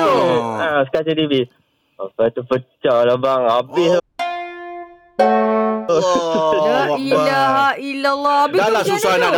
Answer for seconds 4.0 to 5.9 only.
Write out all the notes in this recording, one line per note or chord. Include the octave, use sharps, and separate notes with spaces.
F4
A3 F#4 C#5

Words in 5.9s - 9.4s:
Allah. La ilaha illallah Habis Dah tu lah macam susah nak tu?